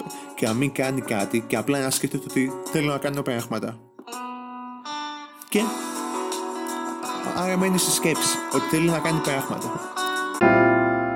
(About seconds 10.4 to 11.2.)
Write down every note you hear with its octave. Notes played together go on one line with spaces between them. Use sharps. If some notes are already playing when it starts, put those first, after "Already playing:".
A#2 G3 C4 E4 F4